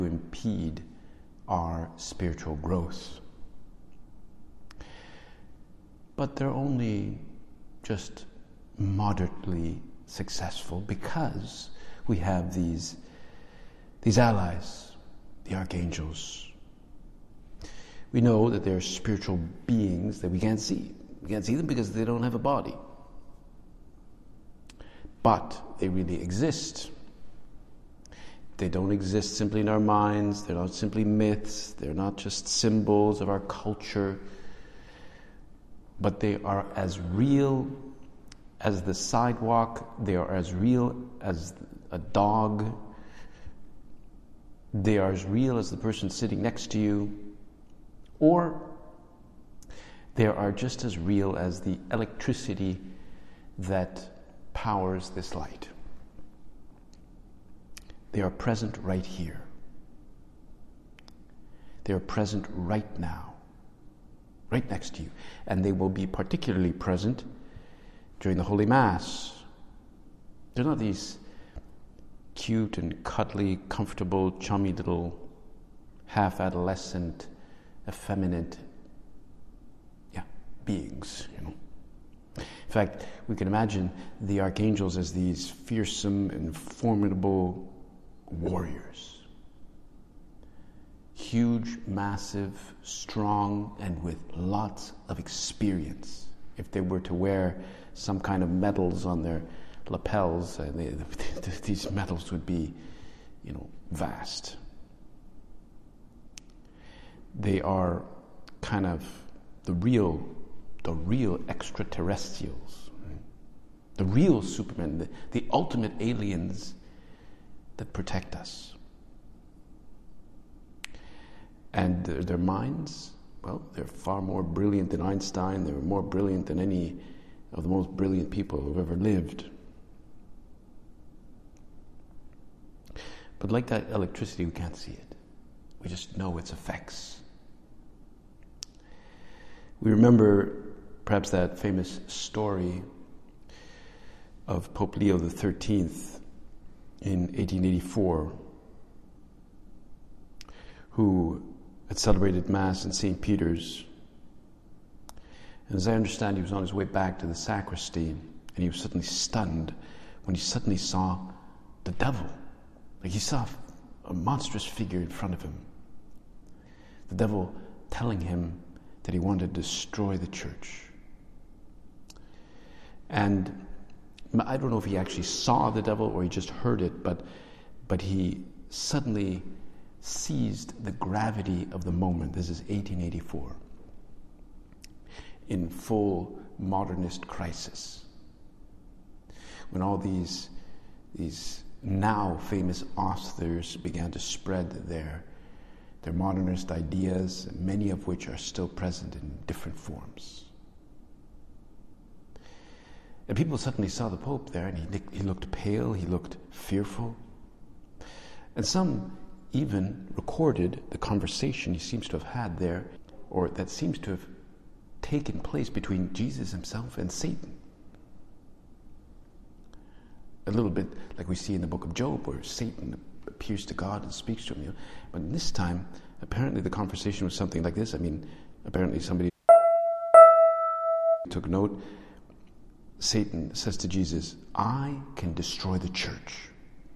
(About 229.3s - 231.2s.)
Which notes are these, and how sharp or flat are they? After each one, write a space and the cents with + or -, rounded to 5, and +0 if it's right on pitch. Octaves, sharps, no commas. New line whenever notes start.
E5 +30
E5 +0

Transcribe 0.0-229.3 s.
impede our spiritual growth. But they're only just moderately successful because we have these, these allies, the archangels. We know that they're spiritual beings that we can't see. We can't see them because they don't have a body. But they really exist. They don't exist simply in our minds, they're not simply myths, they're not just symbols of our culture, but they are as real as the sidewalk, they are as real as a dog, they are as real as the person sitting next to you, or they are just as real as the electricity that powers this light. They are present right here. They are present right now, right next to you. And they will be particularly present during the Holy Mass. They're not these cute and cuddly, comfortable, chummy little half adolescent, effeminate yeah, beings, you know. In fact, we can imagine the archangels as these fearsome and formidable warriors. Huge, massive, strong, and with lots of experience. If they were to wear some kind of medals on their lapels, uh, they, these medals would be, you know, vast. They are kind of the real, the real extraterrestrials, right? the real Supermen, the, the ultimate aliens that protect us. And their, their minds, well, they're far more brilliant than Einstein, they're more brilliant than any of the most brilliant people who've ever lived. But like that electricity, we can't see it. We just know its effects. We remember perhaps that famous story of Pope Leo XIII in 1884, who had celebrated Mass in St. Peter's. And as I understand, he was on his way back to the sacristy, and he was suddenly stunned when he suddenly saw the devil. Like he saw a monstrous figure in front of him. The devil telling him that he wanted to destroy the church. And I don't know if he actually saw the devil or he just heard it, but, but he suddenly seized the gravity of the moment. This is 1884. In full modernist crisis. When all these, these now famous authors began to spread their, their modernist ideas, many of which are still present in different forms. And people suddenly saw the Pope there, and he, he looked pale, he looked fearful. And some even recorded the conversation he seems to have had there, or that seems to have taken place between Jesus himself and Satan. A little bit like we see in the book of Job, where Satan appears to God and speaks to him. You know? But this time, apparently the conversation was something like this. I mean, apparently somebody